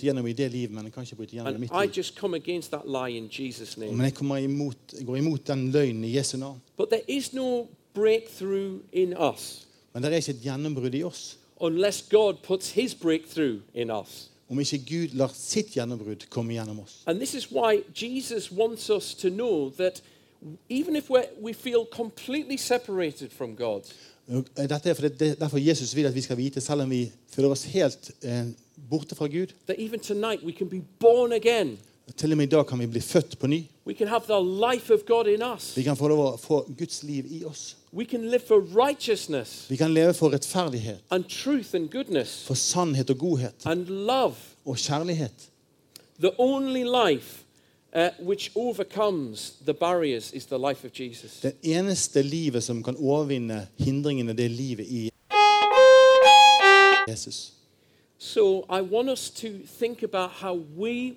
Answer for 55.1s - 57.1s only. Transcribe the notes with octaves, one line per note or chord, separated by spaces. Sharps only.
G#4
C5
G#5
G4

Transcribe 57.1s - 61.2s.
Jesus. So I want us to think about how we